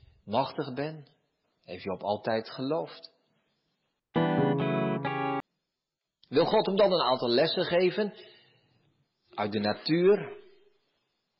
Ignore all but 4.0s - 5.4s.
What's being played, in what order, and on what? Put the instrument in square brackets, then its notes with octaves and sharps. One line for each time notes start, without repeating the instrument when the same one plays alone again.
[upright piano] E3 [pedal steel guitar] G3 B3 D4 G4
[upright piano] C#3
[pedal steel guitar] F#3 A3 E4 B4
C#4 G4 C#5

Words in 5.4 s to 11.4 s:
Wil God hem dan een aantal lessen geven uit de natuur?